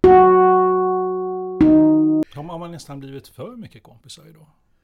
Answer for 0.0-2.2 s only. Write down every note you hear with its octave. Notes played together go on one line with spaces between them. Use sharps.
F#4
D#4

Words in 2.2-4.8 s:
Har man nästan blivit för mycket kompisar idag?